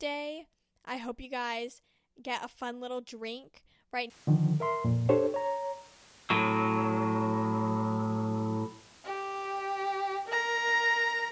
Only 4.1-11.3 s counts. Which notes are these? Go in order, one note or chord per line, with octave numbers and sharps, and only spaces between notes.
D3 D#3 F3
A#4 E5 C6
F2 A#2
D4 G4 A4 C5 C#5
C#5 A#5
A2 F#3
G4
A#4 A#5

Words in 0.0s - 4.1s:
day. I hope you guys get a fun little drink. Right